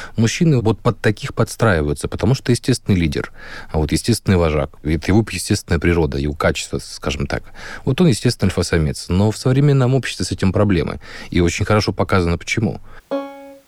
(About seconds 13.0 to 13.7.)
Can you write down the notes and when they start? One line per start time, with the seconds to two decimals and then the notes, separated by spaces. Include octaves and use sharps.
13.11 C#4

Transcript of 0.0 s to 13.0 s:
мужчины вот под таких подстраиваются, потому что естественный лидер, а вот естественный вожак, это его естественная природа, его качество, скажем так. Вот он, естественно, альфа-самец. Но в современном обществе с этим проблемы. И очень хорошо показано, почему.